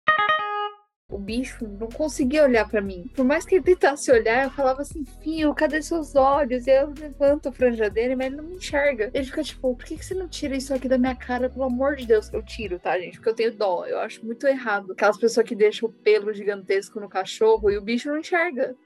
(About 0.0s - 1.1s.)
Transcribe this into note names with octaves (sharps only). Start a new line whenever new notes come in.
D#5
G#4
D#5
G#4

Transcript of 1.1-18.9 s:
O bicho não conseguia olhar para mim. Por mais que ele tentasse olhar, eu falava assim, Fio, cadê seus olhos? E eu levanto a franja dele, mas ele não me enxerga. Ele fica tipo, por que, que você não tira isso aqui da minha cara? Pelo amor de Deus. Eu tiro, tá, gente? Porque eu tenho dó. Eu acho muito errado. Aquelas pessoas que deixam o pelo gigantesco no cachorro e o bicho não enxerga.